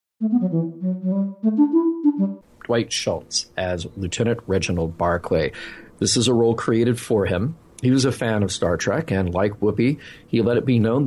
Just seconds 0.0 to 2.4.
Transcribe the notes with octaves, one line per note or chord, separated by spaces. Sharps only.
A3
B3
F#3
E3
F#3
F#3
G3
A3
D4
E4
D4
G3